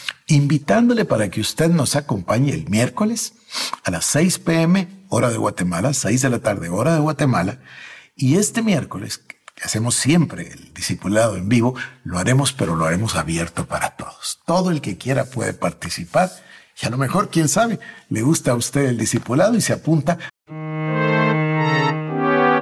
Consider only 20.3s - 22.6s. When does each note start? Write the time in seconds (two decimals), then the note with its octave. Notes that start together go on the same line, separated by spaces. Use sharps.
20.52 D#3
20.87 A3 C5
21.56 C#3 A4 A#5
22.09 B3 C#4 G4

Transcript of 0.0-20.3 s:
invitándole para que usted nos acompañe el miércoles a las 6 pm, hora de Guatemala, 6 de la tarde, hora de Guatemala, y este miércoles hacemos siempre el discipulado en vivo, lo haremos, pero lo haremos abierto para todos. Todo el que quiera puede participar y a lo mejor, quién sabe, le gusta a usted el discipulado y se apunta